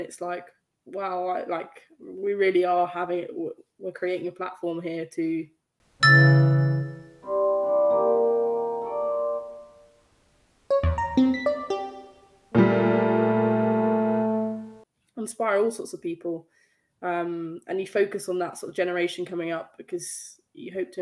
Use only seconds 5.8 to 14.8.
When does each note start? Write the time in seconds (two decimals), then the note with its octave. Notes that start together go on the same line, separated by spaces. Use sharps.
6.03 C#3 E3 E6 A6
7.23 G3 C4 E4
7.63 E3 F3 D4
7.90 A#2 D#3 A#3 G4
8.82 A4 C#5 D5
9.02 A#3 C5
10.70 C#5
10.83 E2
10.98 A#5
11.17 C4
11.34 B6
11.46 D5
11.70 G4
12.55 A#2 G3 A3